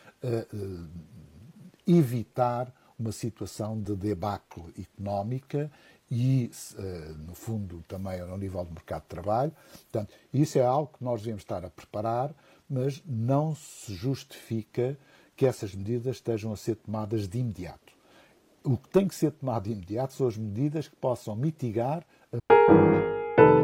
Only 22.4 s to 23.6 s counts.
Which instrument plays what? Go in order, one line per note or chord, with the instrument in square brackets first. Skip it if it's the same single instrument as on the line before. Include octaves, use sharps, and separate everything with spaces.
[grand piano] G#4 A#4
G#1 G2 E3
F1 D#3 A4 B4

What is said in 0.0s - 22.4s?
uh, uh, evitar uma situação de debacle económica e, uh, no fundo, também ao nível do mercado de trabalho. Portanto, isso é algo que nós devemos estar a preparar, mas não se justifica que essas medidas estejam a ser tomadas de imediato. O que tem que ser tomado de imediato são as medidas que possam mitigar a